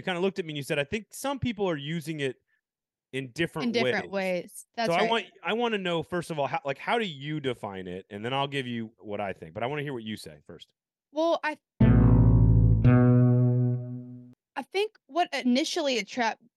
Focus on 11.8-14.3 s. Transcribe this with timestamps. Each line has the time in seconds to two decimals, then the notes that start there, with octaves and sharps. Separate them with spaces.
11.81 A1 B2 A3
12.84 B2